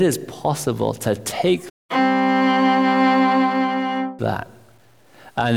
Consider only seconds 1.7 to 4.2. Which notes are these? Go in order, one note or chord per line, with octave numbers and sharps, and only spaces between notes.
G3 C4